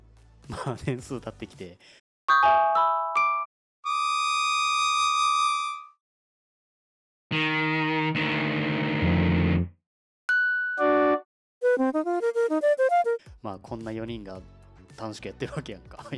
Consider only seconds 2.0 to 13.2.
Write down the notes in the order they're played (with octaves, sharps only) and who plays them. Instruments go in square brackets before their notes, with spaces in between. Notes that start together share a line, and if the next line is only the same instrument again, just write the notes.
[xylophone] C#6 D#6 G6
E5 G#5
B5 E6
D6 D7
[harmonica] D6 D#6
[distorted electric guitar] D#3
D2 D#3
[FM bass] F2
[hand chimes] F#6
[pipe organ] D4 F#4 D5
[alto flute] B4
C4
D#4
F4
A#4
A#4
D#4
D5
C5
F5
A#4